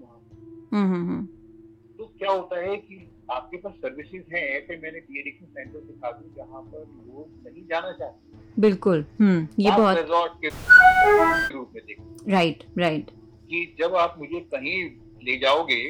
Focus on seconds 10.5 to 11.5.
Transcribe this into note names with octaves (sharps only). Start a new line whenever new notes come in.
F#6
F#5
G#4
E4
G6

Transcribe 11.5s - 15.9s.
रूप में देखो राइट राइट कि जब आप मुझे कहीं ले जाओगे